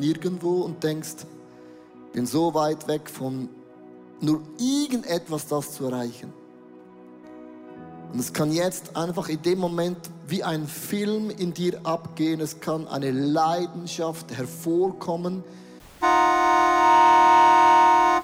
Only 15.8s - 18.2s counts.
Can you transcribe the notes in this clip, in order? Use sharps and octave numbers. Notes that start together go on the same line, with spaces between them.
D#4 F4 F#5 A#5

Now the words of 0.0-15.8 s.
Nirgendwo und denkst, bin so weit weg von nur irgendetwas das zu erreichen. Und es kann jetzt einfach in dem Moment wie ein Film in dir abgehen. Es kann eine Leidenschaft hervorkommen,